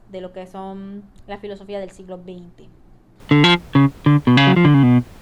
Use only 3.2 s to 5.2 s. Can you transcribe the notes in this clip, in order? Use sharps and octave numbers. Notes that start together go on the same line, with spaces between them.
D3
F3
C#3
D3
B2
C#3
F#3
F3
D3
C#3
B2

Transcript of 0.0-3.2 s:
de lo que son la filosofía del siglo XX.